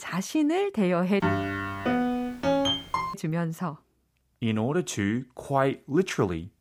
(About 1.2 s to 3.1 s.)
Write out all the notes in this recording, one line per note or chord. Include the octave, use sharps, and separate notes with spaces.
G2
B3
C#4
G7
C6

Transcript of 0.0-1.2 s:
자신을 대여해